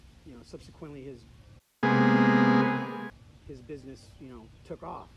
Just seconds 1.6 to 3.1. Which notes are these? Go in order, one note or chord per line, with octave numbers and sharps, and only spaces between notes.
C3 G#3 A#3 B3 G#4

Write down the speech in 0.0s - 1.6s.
you know, subsequently his